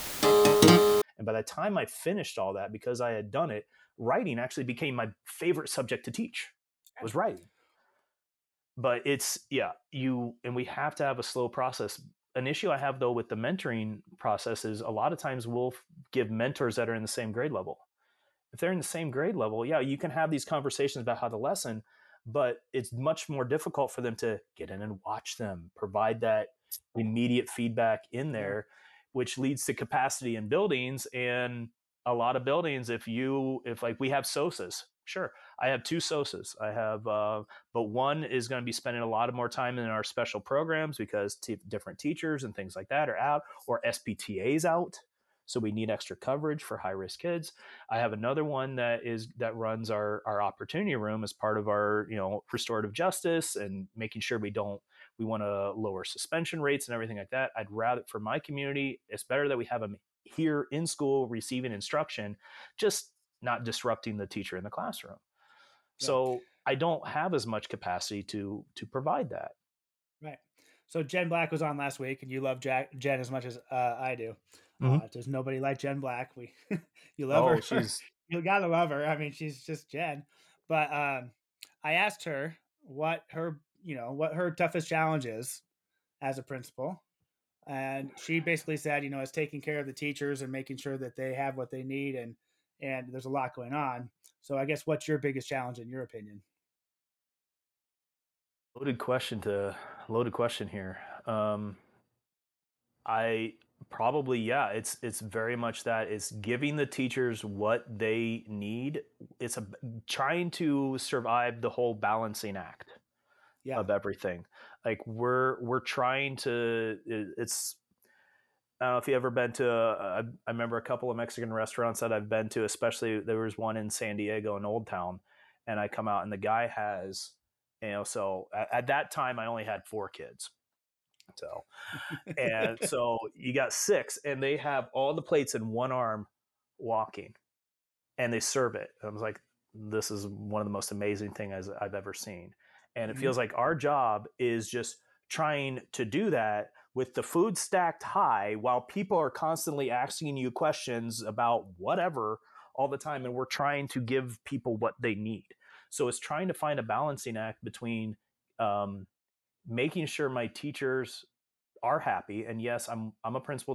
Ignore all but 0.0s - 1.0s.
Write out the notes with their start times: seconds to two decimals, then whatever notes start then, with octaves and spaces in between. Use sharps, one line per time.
0.23 G#2 D3
0.45 D3
0.62 D#3
0.68 G#2 F3